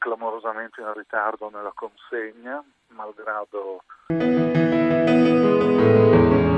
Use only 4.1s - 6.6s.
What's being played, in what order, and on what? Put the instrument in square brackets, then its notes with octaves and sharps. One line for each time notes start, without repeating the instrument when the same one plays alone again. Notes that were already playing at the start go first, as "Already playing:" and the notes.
Already playing: [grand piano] E3
B3
E3
E3
E4
E3
B3
B3
G#3
B3
A2
G#3
E2
C#4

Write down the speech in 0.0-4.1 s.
clamorosamente in ritardo nella consegna, malgrado